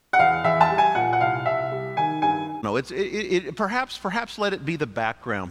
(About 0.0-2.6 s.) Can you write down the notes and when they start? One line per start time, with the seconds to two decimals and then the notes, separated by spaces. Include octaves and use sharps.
0.13 F#5
0.19 E2 F5
0.44 E2 E5
0.61 A5
0.69 G3
0.78 G#5
0.95 A#2 F#5
1.13 F#5
1.20 C2 F5
1.46 C2 E5
1.71 G3
1.97 D#3 G#5
2.22 G2 G#5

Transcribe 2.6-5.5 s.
know. It's, it, it, perhaps, perhaps let it be the background.